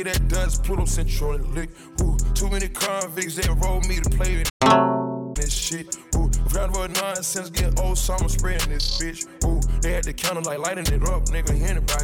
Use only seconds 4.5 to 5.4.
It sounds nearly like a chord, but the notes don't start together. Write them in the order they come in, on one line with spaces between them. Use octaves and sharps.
C3 A3 F#3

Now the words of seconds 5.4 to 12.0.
this shit. Ooh, round about nonsense, get old, so I'm spraying this bitch. Ooh, they had the counter like lighting it up, nigga. Anybody